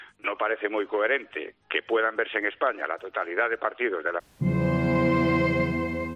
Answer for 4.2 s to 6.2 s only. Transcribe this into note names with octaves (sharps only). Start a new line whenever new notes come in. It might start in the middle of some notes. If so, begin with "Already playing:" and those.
E2 C#3 F3 F#3 C5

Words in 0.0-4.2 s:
No parece muy coherente que puedan verse en España la totalidad de partidos de la